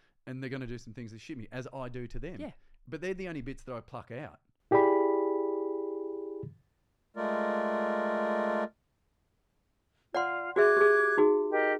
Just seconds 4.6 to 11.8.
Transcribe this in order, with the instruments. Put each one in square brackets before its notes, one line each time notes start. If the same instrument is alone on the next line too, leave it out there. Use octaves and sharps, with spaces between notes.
[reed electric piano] E4 G4 G#4 D5 B5
[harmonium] G#3 A3 F4 A#4 D5
[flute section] F4 [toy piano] D5 F#5 C6
[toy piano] F#4 G#4 E5 [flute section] D6 F#6 G#6
[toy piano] G4 G#4
D#4 F#4 G#4
[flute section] G4 A#4 D#5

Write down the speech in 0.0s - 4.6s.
and they're going to do some things that shit me as I do to them. Yeah. But they're the only bits that I pluck out.